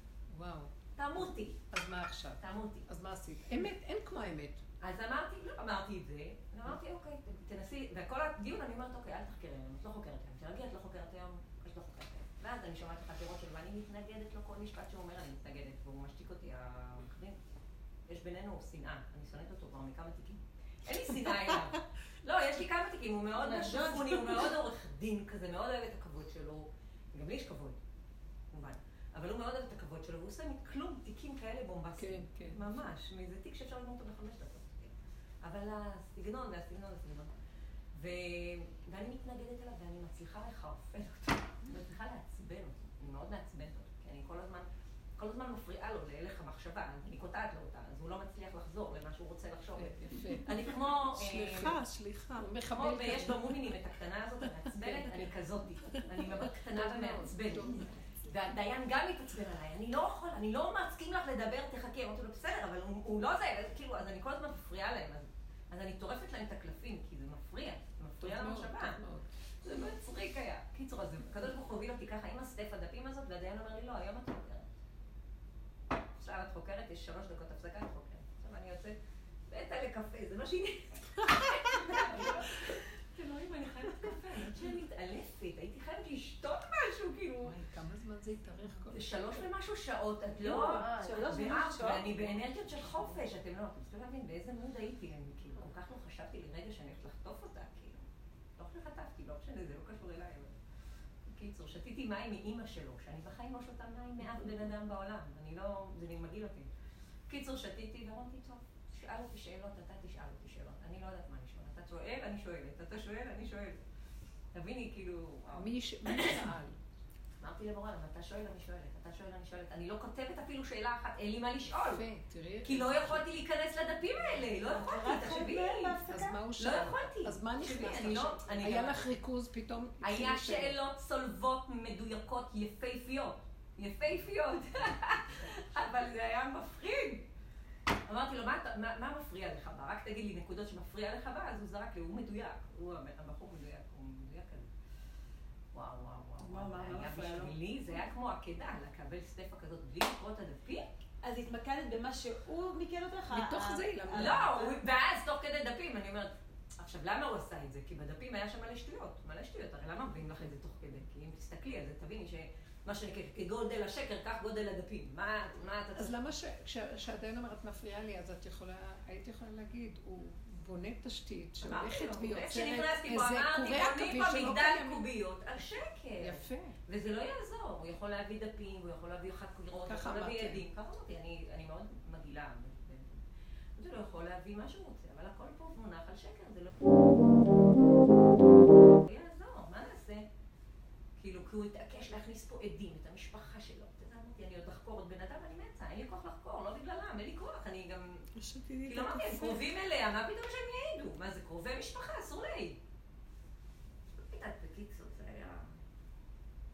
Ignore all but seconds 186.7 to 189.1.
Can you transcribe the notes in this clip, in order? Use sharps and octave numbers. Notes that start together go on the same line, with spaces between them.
G2 D#3 A#3 C#4 G4
G2 D#3 A#3
D#2 D#3 G3
D#3 G3 C4
G#2 D#3 G#3 C4 G4
G2 F3 C4 G4
D#3 G3 C4 G4